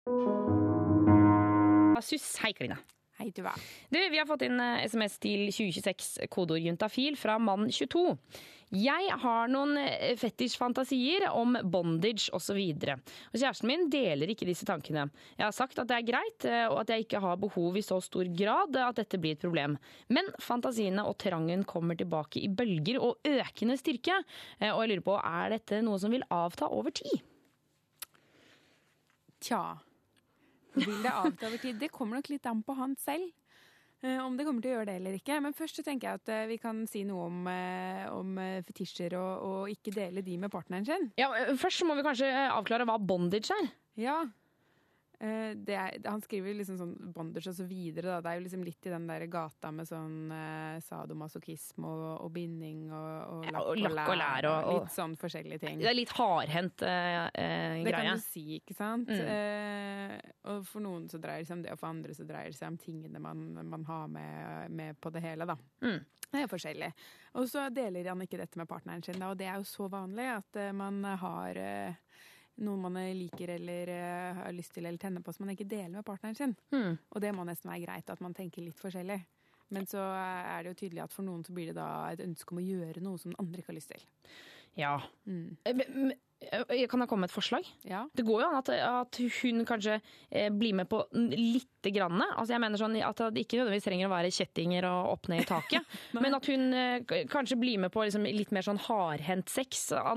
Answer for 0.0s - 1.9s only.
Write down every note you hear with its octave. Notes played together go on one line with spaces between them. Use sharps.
B3
G#3
G#2
E3
G#2
G#2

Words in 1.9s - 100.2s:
SUS. Hei, Karina. Hei, Tuva. Du, vi har fått inn eh, SMS til 2026, kodeord juntafil, fra mann22. Jeg har noen eh, fetisjfantasier om bondage osv. Kjæresten min deler ikke disse tankene. Jeg har sagt at det er greit, eh, og at jeg ikke har behov i så stor grad at dette blir et problem. Men fantasiene og trangen kommer tilbake i bølger og økende styrke. Og jeg lurer på, er dette noe som vil avta over tid? Tja. Vil det avta over tid? Det kommer nok litt an på han selv. eh, Om det kommer til å gjøre det eller ikke. Men først så tenker jeg at eh, vi kan si noe om, eh, om fetisjer og, og ikke dele de med partneren sin. Ja, Først så må vi kanskje avklare hva bondage er. Ja. Eh, Det er, han skriver liksom sånn bondage og så videre. Da. Det er jo liksom litt i den der gata med sånn eh, sadomasochisme og, og binding og, og lakk og og, lakk og lær. og- litt sånn forskjellige ting. Det er litt hardhendt eh, eh, Det kan du si, ikke sant? Mm. Eh, og for noen så dreier det seg om det, og for andre så dreier det seg om tingene man, man har med, med på det hele, da. Mm. Det er forskjellig. Og så deler han ikke dette med partneren sin, da, og det er jo så vanlig at eh, man har eh, noen man liker eller uh, har lyst til eller tenner på som man ikke deler med partneren sin. Mm. Og det må nesten være greit at man tenker litt forskjellig. Men så er det jo tydelig at for noen så blir det da et ønske om å gjøre noe som den andre ikke har lyst til. Ja. Mm. Eh, men- Kan jeg komme med et forslag? Ja. Det går jo an at, at hun kanskje eh, blir med på lite grann. Altså jeg mener sånn at det ikke nødvendigvis trenger å være kjettinger og opp ned i taket. men at hun eh, kanskje blir med på liksom litt mer sånn hardhendt sex av